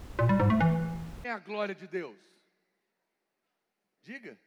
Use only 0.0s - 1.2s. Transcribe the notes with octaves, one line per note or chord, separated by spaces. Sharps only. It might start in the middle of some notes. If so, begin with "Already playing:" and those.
A#2
G3
G#2
A3
E3